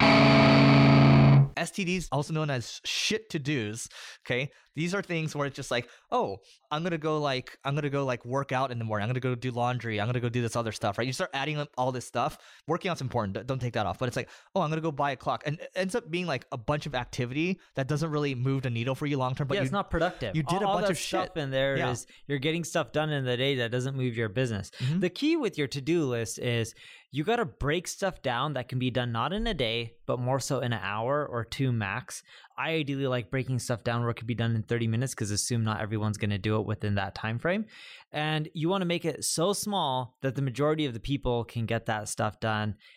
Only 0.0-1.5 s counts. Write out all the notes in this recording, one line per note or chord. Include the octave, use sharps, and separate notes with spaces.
C#3 A3 C#4 G#4 E5 G#5